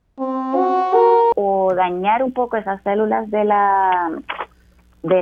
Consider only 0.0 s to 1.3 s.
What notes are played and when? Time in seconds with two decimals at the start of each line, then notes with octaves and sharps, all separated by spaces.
0.19 C4
0.56 F#4
0.94 A#4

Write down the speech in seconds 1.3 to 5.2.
o dañar un poco esas células de la, de